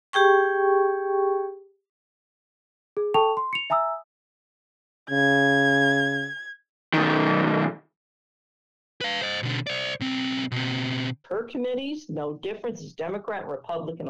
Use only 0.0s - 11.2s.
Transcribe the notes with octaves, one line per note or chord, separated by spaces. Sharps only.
G4 G#4 G5 C#6
G#4
A4 G5 A5 C#6 F7
C6
C#7 F7
E5 G#5 A#5 D#6 E6
C#3 G#6
B1 D#3
B4 F5
C5 D#5
B2 D3
C5 D5
B1 C4
B2 C4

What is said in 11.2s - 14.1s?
her committees, no difference is Democrat and Republican